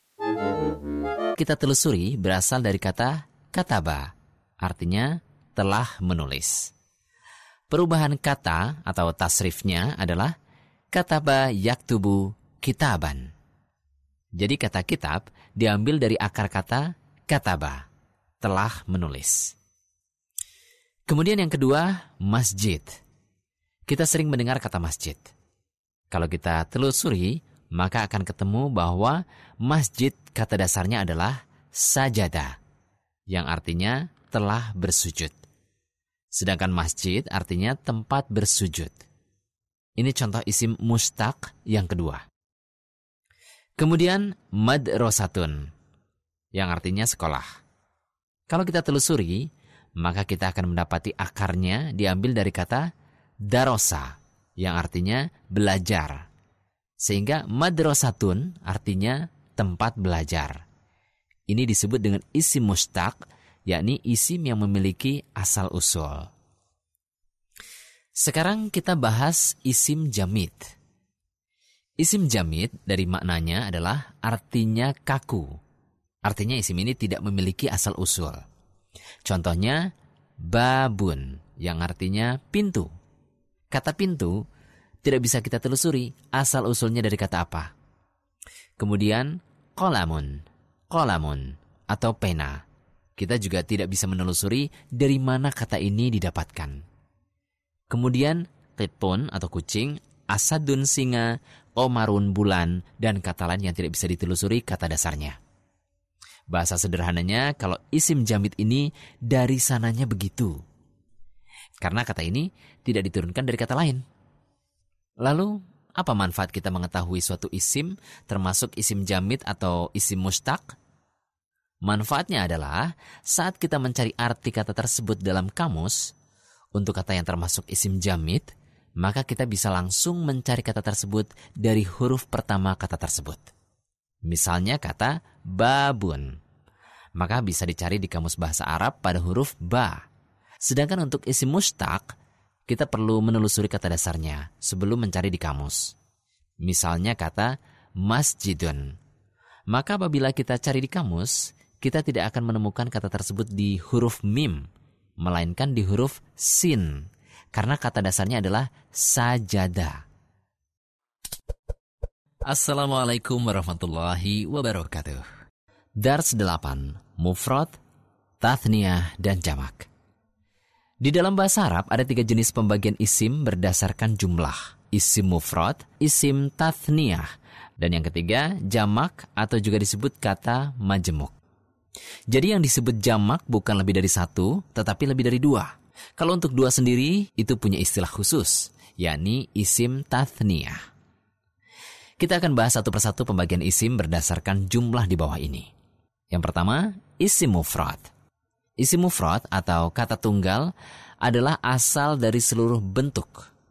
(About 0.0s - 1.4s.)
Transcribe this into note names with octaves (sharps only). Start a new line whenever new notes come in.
A2 G#4 A5
G2 G#3 A4 F5
D2 D#3 A4
D2
G#4 F5
A3 F4 D5 D#5